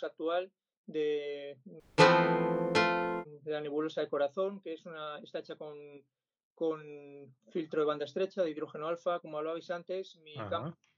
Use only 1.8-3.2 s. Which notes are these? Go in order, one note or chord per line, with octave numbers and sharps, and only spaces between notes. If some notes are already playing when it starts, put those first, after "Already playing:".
E3 F3 A3 B3 C4 F4
A3 F4